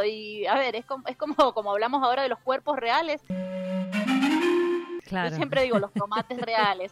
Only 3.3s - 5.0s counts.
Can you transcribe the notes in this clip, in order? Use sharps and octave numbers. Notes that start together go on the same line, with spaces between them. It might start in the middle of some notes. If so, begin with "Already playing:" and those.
Already playing: F#3
G#3
C4
C#4
D#4
F4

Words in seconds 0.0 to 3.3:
Y a ver, es como, es como, como hablamos ahora de los cuerpos reales.